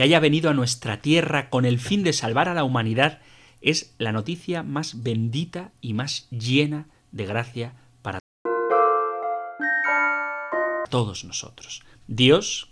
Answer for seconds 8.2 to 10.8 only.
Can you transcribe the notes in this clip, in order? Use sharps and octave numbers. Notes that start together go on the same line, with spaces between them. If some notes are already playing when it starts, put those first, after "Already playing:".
F4 A#4
A4 C5 F5 D6 E6
F5
D4 G6 A#6
D5 A5 B5 F6 C#7
F4 D#5 C6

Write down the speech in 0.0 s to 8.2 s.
haya venido a nuestra tierra con el fin de salvar a la humanidad, es la noticia más bendita y más llena de gracia para